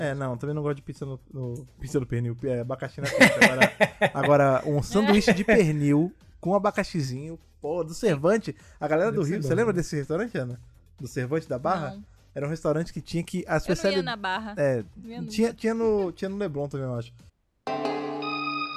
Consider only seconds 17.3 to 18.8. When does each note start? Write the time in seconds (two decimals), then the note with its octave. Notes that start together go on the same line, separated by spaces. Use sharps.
17.67 D3 C4 E5
17.85 G#4
18.22 D#6